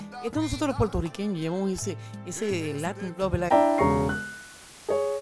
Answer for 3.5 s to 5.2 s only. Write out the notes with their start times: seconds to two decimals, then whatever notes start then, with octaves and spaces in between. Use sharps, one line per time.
3.51 D4 E4 D5 E5 G5 A#5
3.78 E1 C#3 A#5 C#6 C7
4.09 F#6
4.88 G#4 C#5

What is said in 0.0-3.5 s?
esto nosotros los puertorriqueños llevamos ese, ese Latin ¿verdad?